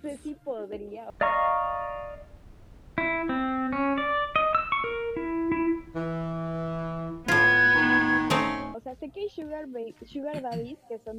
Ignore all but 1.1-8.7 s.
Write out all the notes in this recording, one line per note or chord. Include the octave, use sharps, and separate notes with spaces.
D5 D#5 F5 A#5 C#6
E4
C4
C#4
D5
D#5
E6
C#6
A#4
E4
E4
E3
A2 B3 F4 G#6
D#3
A3 C4 C#4 D#4